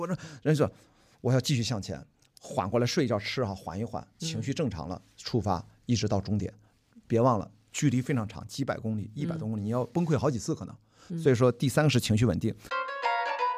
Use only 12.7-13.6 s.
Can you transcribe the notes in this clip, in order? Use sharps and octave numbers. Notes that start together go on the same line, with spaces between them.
C#4 C5
C#5
B4 C#5 F5 A#5
C#5 D5 F5 A5
B4 A#5 B5